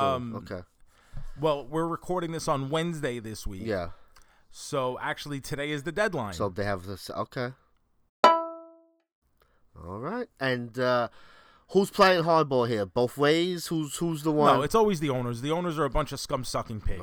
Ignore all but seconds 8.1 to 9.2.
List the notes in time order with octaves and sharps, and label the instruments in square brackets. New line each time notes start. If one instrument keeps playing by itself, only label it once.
[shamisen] E4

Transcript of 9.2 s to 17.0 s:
All right. And uh who's playing hardball here? Both ways. Who's who's the one? no, it's always the owners. The owners are a bunch of scum sucking pigs.